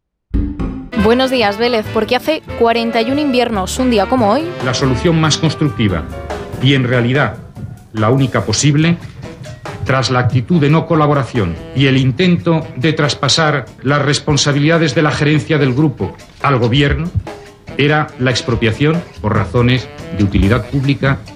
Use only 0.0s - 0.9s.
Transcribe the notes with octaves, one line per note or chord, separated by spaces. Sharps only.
D4
C4